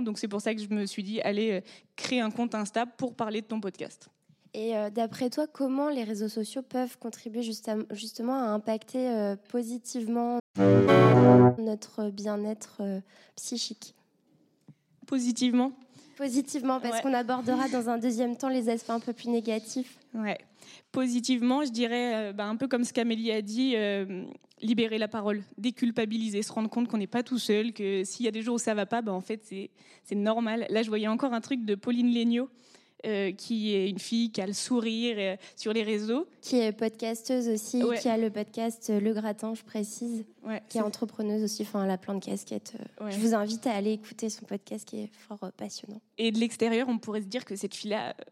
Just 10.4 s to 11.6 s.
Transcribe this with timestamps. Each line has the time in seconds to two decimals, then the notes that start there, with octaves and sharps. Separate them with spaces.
10.58 G2 A#2
10.87 B2 D3 F#3 A3 C#4
11.15 G2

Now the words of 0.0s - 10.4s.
Donc c'est pour ça que je me suis dit, allez, euh, créer un compte Insta pour parler de ton podcast. Et euh, d'après toi, comment les réseaux sociaux peuvent contribuer justement à impacter euh, positivement